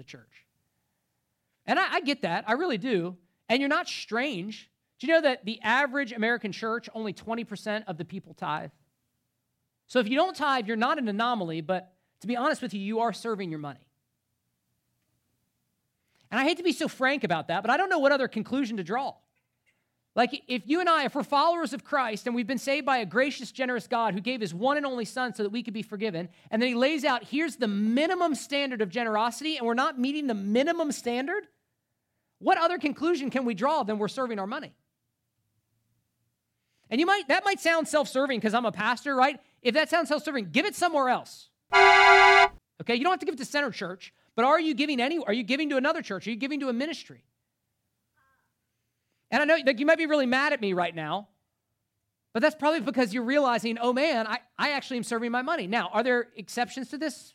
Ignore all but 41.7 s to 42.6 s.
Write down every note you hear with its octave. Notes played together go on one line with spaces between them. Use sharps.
G4 F5 F#5 G#5 B5 F6